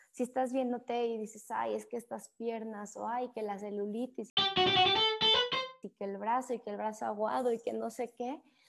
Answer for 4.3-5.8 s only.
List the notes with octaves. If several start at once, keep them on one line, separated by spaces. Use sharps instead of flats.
G4
F#4
G4
F#4
G4
A4
A4
B4
C5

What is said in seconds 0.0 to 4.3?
Si estás viéndote y dices, ay, es que estas piernas, o ay, que la celulitis,